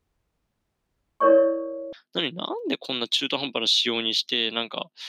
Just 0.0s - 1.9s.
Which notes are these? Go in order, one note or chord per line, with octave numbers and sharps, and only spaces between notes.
E4 A#4 C#5 D5 C#6